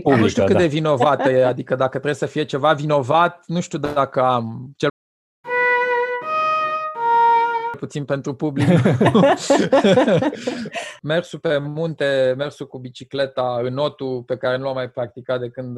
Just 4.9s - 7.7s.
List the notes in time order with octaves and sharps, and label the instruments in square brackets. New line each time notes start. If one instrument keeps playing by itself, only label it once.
[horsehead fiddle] B4
D#5
A#4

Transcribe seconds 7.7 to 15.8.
puțin pentru public. mersul pe munte, mersul cu bicicleta, înotul pe care nu l-am mai practicat de când